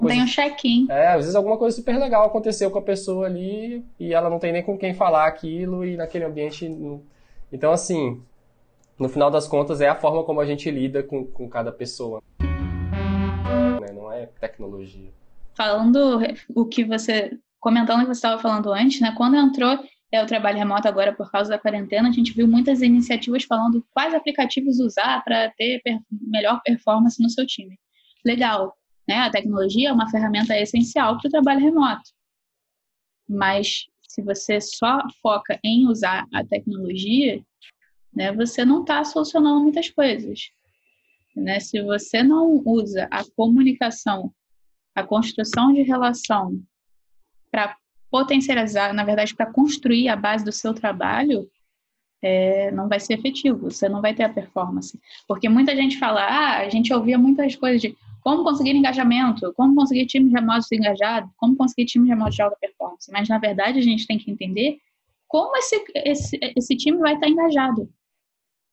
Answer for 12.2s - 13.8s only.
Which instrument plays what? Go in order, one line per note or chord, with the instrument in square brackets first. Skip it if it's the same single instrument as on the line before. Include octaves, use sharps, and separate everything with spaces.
[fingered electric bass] D#2 C#4 [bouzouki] F#4
[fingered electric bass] B1 F2
[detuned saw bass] G3
[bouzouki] D3 D4 E4 [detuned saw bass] B3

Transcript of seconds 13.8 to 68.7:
né? Não é tecnologia falando o que você, comentando o que você estava falando antes, né? Quando entrou é o trabalho remoto agora por causa da quarentena, a gente viu muitas iniciativas falando quais aplicativos usar para ter per melhor performance no seu time. Legal, né? A tecnologia é uma ferramenta essencial para o trabalho remoto. Mas se você só foca em usar a tecnologia, né, você não está solucionando muitas coisas. Né? Se você não usa a comunicação, a construção de relação para potencializar, na verdade, para construir a base do seu trabalho, é, não vai ser efetivo, você não vai ter a performance. Porque muita gente fala, ah, a gente ouvia muitas coisas de como conseguir engajamento, como conseguir times remotos engajados, como conseguir times remotos de alta performance. Mas, na verdade, a gente tem que entender como esse, esse, esse time vai estar engajado.